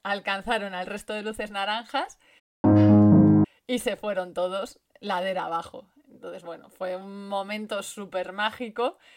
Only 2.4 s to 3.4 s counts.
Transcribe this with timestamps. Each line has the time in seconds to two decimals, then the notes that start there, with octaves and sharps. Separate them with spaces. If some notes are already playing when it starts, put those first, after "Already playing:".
2.64 G#2
2.89 G#3
3.12 G#1